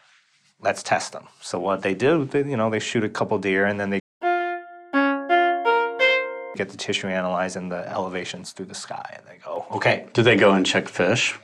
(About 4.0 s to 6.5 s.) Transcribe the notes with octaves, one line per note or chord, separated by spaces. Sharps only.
F4
C#4
F4
A#4
C5